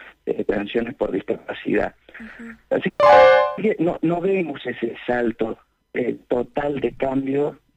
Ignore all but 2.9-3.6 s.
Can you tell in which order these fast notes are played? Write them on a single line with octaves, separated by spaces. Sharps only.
D5 C6 G#5 F#5 C5